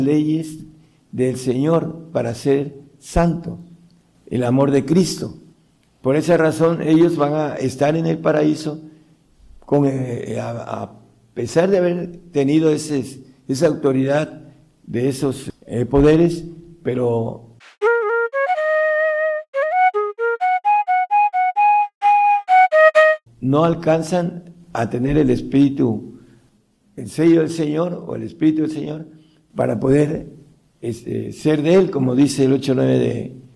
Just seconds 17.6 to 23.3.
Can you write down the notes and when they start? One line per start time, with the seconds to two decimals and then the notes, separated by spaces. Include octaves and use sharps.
17.82 G#4
17.86 A#4
18.02 G#4
18.09 A#4
18.33 C#5
18.48 F#5
18.56 D#5
19.54 C#5
19.62 D#5
19.72 F#5
19.94 G#4
20.18 A#4
20.40 F#5
20.65 G#5
20.87 F#5
21.10 G#5
21.33 F#5
21.56 G#5
22.03 G#5
22.49 F#5
22.72 D#5
22.95 D#5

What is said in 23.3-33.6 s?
no alcanzan a tener el Espíritu, el sello del Señor o el Espíritu del Señor para poder este, ser de Él, como dice el 8.9 de